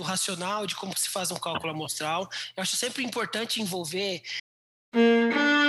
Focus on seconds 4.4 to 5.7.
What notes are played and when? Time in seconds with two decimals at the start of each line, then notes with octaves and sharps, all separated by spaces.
4.95 A#3
5.33 D4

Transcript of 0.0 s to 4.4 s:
racional, de como se faz um cálculo amostral. Eu acho sempre importante envolver,